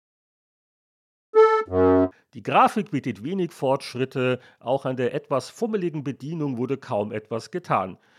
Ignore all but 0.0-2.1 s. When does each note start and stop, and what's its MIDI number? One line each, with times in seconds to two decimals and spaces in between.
1.35 1.60 69
1.68 2.04 42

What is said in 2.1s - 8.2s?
Die Grafik bietet wenig Fortschritte, auch an der etwas fummeligen Bedienung wurde kaum etwas getan.